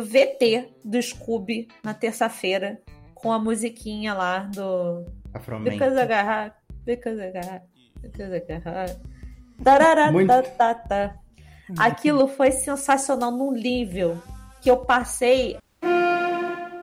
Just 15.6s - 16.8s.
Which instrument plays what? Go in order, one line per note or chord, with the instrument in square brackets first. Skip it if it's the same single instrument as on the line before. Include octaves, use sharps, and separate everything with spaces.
[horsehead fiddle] F4